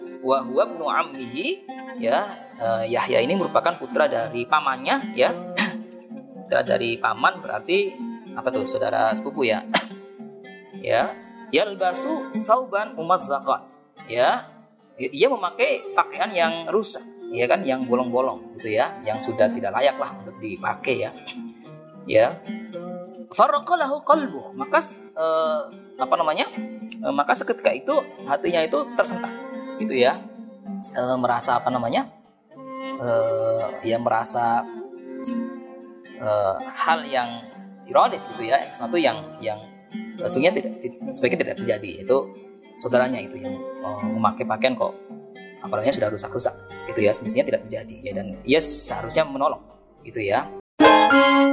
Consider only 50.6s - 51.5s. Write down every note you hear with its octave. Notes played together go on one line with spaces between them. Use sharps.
A3 D#4 C5 G#5
C#4 C6 F6